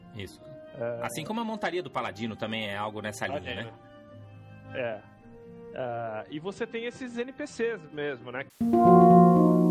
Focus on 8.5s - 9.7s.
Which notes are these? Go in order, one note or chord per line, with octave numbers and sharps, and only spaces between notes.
A#3
F4
F3 F#4
F4
F3
D#4